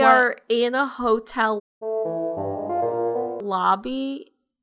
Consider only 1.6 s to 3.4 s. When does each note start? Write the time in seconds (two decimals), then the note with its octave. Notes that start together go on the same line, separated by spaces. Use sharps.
1.82 A3
2.05 E3
2.37 G2
2.57 G#3
2.69 F4
2.82 A#2
3.15 B3